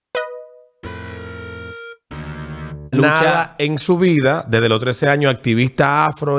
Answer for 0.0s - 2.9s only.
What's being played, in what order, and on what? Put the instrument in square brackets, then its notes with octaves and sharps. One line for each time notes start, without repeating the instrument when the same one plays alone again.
[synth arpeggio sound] B4 D#5
[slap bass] F2 A2 [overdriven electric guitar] A#4 B5
[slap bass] D2 D3 [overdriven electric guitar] D#3 A#3